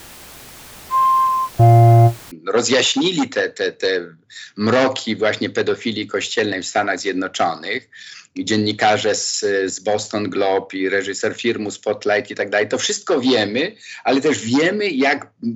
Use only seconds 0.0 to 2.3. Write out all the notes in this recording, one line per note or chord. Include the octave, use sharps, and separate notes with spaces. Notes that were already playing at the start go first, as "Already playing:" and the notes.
C6
A#2 F5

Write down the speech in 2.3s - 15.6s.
rozjaśnili te, te, te mroki właśnie pedofilii kościelnej w Stanach Zjednoczonych, dziennikarze z, z Boston Globe i reżyser filmu Spotlight i tak dalej. To wszystko wiemy, ale też wiemy, jak